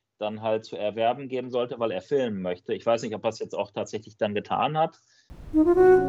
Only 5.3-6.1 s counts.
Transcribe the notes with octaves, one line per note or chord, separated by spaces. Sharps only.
D#4
F4
C3 F#3 C#4 F#4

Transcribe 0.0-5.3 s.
dann halt zu erwerben geben sollte, weil er filmen möchte. Ich weiß nicht, ob er es jetzt auch tatsächlich dann getan hat.